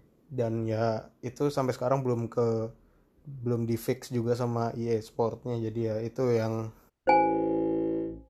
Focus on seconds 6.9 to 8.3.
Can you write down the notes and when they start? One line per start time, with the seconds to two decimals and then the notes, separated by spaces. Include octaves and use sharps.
7.07 A1 C5 G#5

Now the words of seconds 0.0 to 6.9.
Dan ya itu sampai sekarang belum ke belum di fix juga sama EA Sportnya jadi ya itu yang